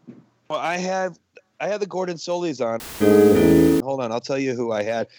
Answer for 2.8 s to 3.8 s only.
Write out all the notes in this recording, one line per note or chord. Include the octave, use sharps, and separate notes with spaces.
G#2 A3 D4 A4
E2 C#4 E4 A4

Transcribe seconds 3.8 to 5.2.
Hold on, I'll tell you who I had.